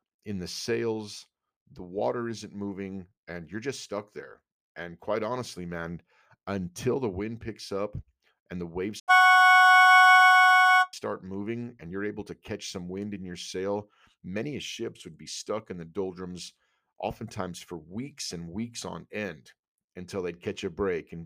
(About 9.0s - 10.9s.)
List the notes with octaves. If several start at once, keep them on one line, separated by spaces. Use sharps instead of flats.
F#5 C#6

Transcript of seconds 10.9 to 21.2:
start moving and you're able to catch some wind in your sail, many ships would be stuck in the doldrums, oftentimes for weeks and weeks on end until they'd catch a break and